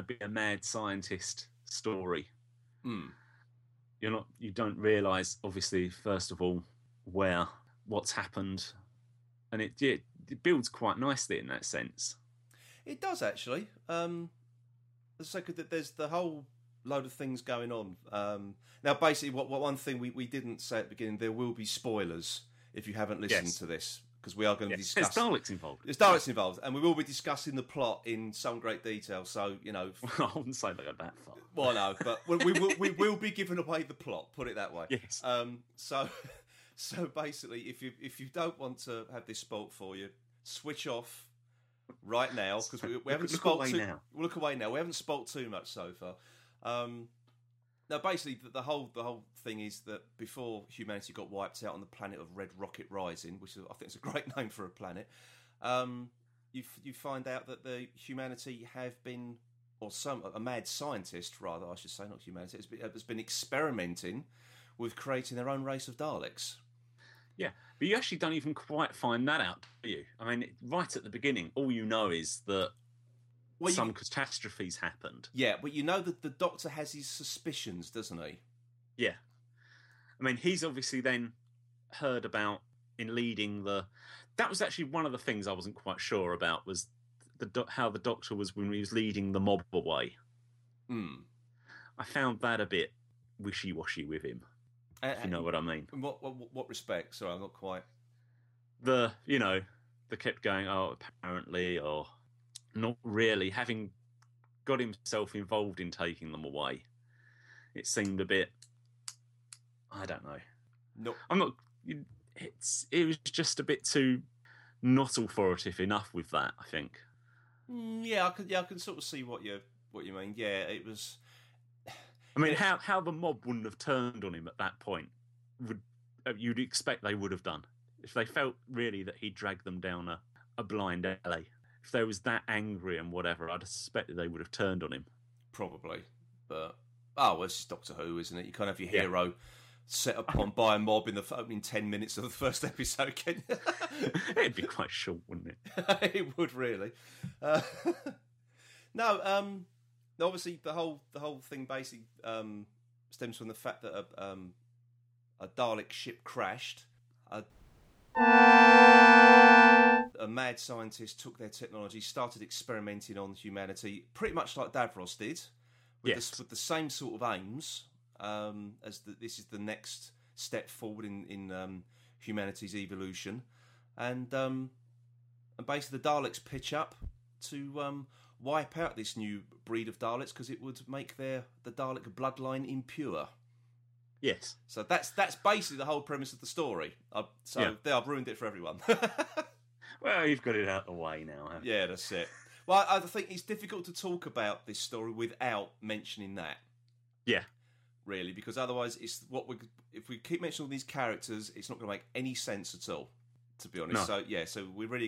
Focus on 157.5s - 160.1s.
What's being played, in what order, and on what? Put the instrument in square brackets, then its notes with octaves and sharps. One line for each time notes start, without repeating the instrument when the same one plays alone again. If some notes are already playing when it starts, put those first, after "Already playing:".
[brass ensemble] A#3 B3 B4 F#5 G5 A5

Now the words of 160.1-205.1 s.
a mad scientist took their technology, started experimenting on humanity, pretty much like Davros did, with, Yes. the, with the same sort of aims. Um, as the, this is the next step forward in in um, humanity's evolution, and um, and basically the Daleks pitch up to um, wipe out this new breed of Daleks because it would make their the Dalek bloodline impure. Yes. So that's that's basically the whole premise of the story. I, so Yeah. there, I've ruined it for everyone. Well, you've got it out of the way now. Haven't you? yeah, that's it. Well, I I think it's difficult to talk about this story without mentioning that. Yeah. really, because otherwise, it's what we if we keep mentioning all these characters, it's not going to make any sense at all. To be honest, No. so yeah, so we're really